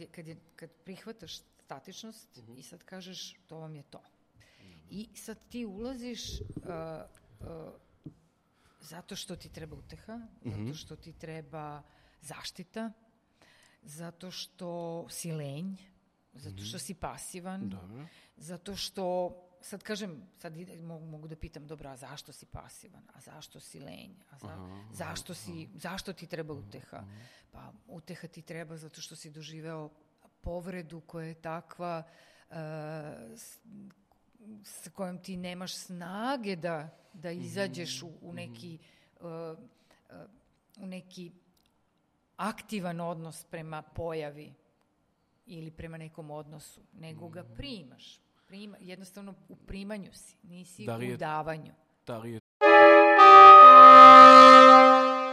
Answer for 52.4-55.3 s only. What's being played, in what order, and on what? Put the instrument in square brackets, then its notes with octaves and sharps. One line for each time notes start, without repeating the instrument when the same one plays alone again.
[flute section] E4 D5 G#5 [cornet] G#4
[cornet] G4 [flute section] D5 D#6
[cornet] C4